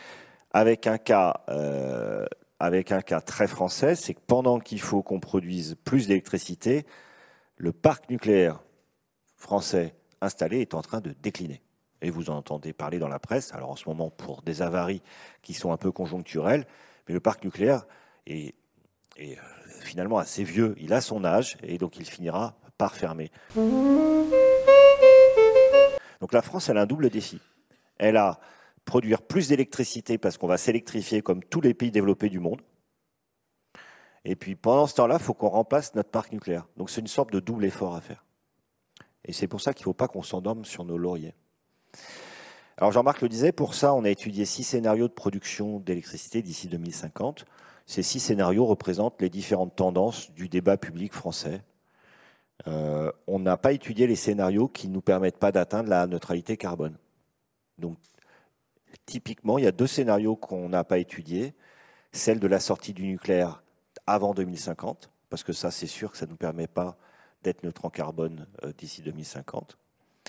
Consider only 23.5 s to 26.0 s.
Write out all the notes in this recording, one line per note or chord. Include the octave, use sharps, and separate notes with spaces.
A3
C4
C#4
D#4
C5
C#5
C5
A4
C5
C#5